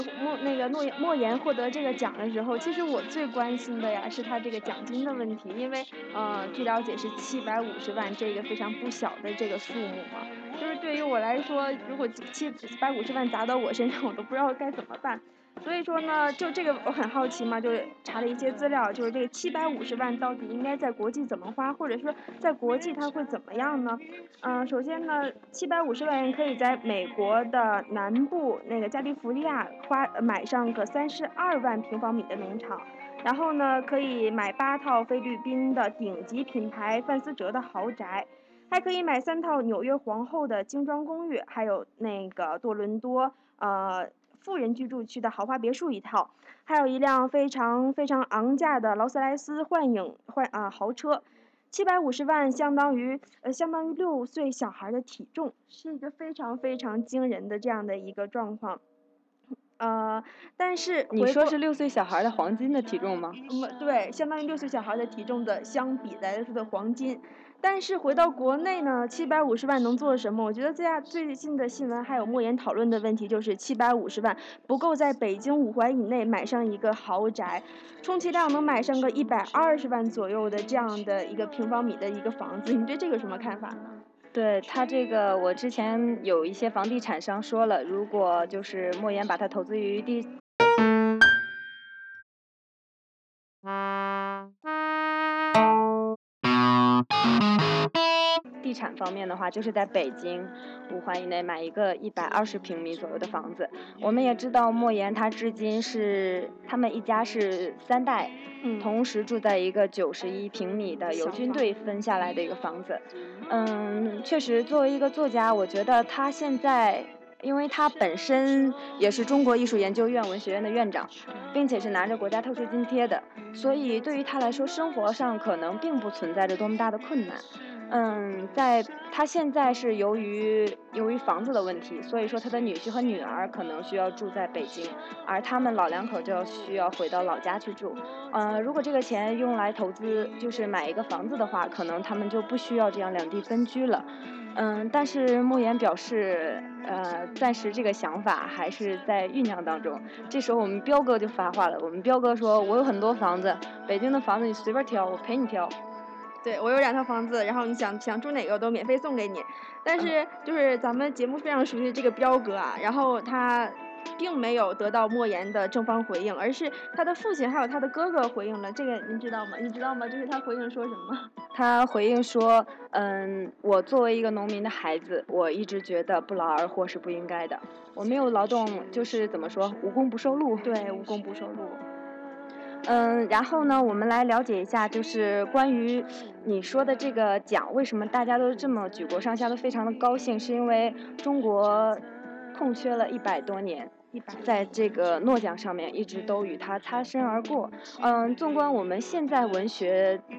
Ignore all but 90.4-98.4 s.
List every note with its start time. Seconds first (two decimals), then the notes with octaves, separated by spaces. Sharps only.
90.60 A#4
90.78 A3
91.21 G6
93.66 G3
94.66 D#4
95.54 A3
96.44 B2
97.11 A4 G#5
97.24 A#3 F#4
97.41 G#3
97.59 D#3 G#4
97.95 E4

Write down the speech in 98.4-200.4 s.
地产方面的话，就是在北京五环以内买一个一百二十平米左右的房子。我们也知道莫言他至今是他们一家是三代，嗯同时住在一个九十一平米的由军队分下来的一个房子。嗯，确实作为一个作家，我觉得他现在。因为他本身也是中国艺术研究院文学院的院长，并且是拿着国家特殊津贴的，所以对于他来说，生活上可能并不存在着多么大的困难。嗯，在他现在是由于由于房子的问题，所以说他的女婿和女儿可能需要住在北京，而他们老两口就要需要回到老家去住。嗯，如果这个钱用来投资，就是买一个房子的话，可能他们就不需要这样两地分居了。嗯，但是莫言表示，呃，暂时这个想法还是在酝酿当中。这时候我们彪哥就发话了，我们彪哥说：“我有很多房子，北京的房子你随便挑，我陪你挑。”对我有两套房子，然后你想想住哪个我都免费送给你。但是就是咱们节目非常熟悉这个彪哥啊，然后他并没有得到莫言的正方回应，而是他的父亲还有他的哥哥回应了。这个您知道吗？你知道吗？就是他回应说什么？他回应说：“嗯，我作为一个农民的孩子，我一直觉得不劳而获是不应该的。我没有劳动，就是怎么说，无功不受禄。对，无功不受禄。嗯，然后呢，我们来了解一下，就是关于你说的这个奖，为什么大家都这么举国上下都非常的高兴？是因为中国空缺了一百多年。在这个诺奖上面一直都与他擦身而过。嗯，纵观我们现在文学